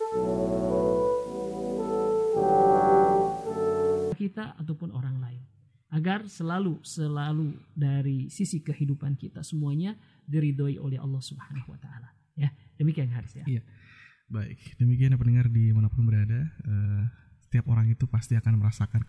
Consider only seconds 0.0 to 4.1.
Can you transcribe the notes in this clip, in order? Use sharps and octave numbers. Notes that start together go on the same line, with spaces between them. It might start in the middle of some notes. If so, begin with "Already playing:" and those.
Already playing: A4
B1 A2 F#3
B4
A1 A2 G3 B3
A4
A1 G2 D3 F#3 G4
F#2 D3 A3 A4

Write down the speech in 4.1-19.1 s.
kita ataupun orang lain. Agar selalu selalu dari sisi kehidupan kita semuanya diridhoi oleh Allah Subhanahu wa taala. Ya, demikian Haris ya. Iya. Baik, demikian pendengar di mana pun berada. Uh, setiap orang itu pasti akan merasakan